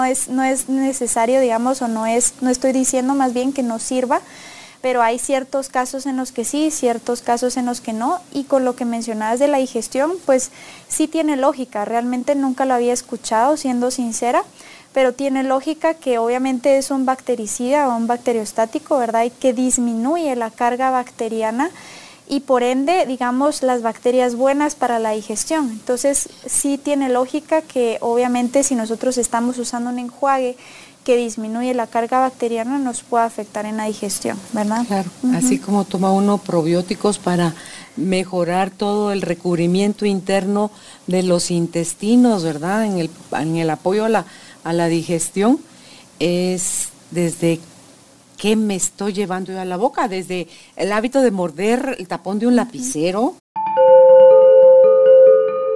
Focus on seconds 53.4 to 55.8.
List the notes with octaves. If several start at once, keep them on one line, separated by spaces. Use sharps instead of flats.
A5
A5
C5
C5
C5
C5
C5
A4
C5
C5
A4
C5
A4
A4